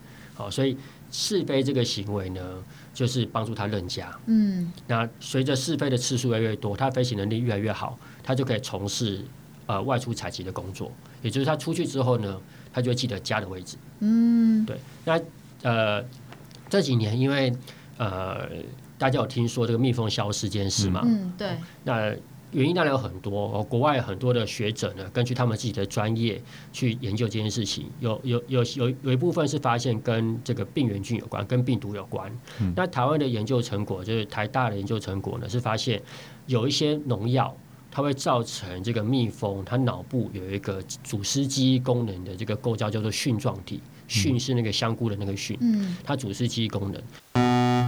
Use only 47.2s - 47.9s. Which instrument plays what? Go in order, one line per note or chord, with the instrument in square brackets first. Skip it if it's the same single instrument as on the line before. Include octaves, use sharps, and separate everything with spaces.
[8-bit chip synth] B2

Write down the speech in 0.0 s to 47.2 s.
好，所以试飞这个行为呢，就是帮助它认家。嗯，那随着试飞的次数越来越多，它飞行能力越来越好，它就可以从事呃外出采集的工作。也就是它出去之后呢，它就会记得家的位置。嗯，对。那呃这几年因为呃大家有听说这个蜜蜂消失这件事嘛？嗯，对。那原因当然有很多，国外很多的学者呢，根据他们自己的专业去研究这件事情，有有有有有一部分是发现跟这个病原菌有关，跟病毒有关。嗯、那台湾的研究成果，就是台大的研究成果呢，是发现有一些农药，它会造成这个蜜蜂它脑部有一个主丝记忆功能的这个构造，叫做蕈状体。蕈是那个香菇的那个蕈，嗯，它主丝记忆功能